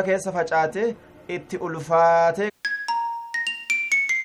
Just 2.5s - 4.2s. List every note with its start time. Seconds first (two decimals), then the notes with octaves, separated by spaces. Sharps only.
2.65 G#6
2.88 A#5
3.34 A#6
3.47 F7
3.70 D7
3.92 C#7
4.09 C7